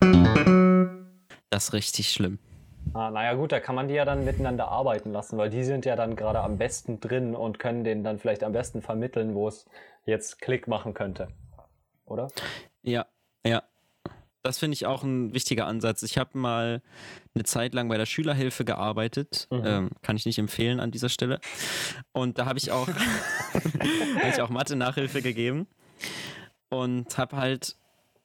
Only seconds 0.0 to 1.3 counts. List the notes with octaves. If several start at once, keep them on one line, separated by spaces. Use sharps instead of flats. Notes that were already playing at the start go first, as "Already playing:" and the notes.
F#3
F2
A2
D3
F#3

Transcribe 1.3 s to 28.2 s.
das ist richtig schlimm. Ah, naja gut, da kann man die ja dann miteinander arbeiten lassen, weil die sind ja dann gerade am besten drin und können denen dann vielleicht am besten vermitteln, wo es jetzt Klick machen könnte. Oder? Ja, ja. Das finde ich auch ein wichtiger Ansatz. Ich habe mal eine Zeit lang bei der Schülerhilfe gearbeitet. Mhm. Ähm, kann ich nicht empfehlen an dieser Stelle. Und da habe ich auch, hab ich auch Mathe-Nachhilfe gegeben. Und habe halt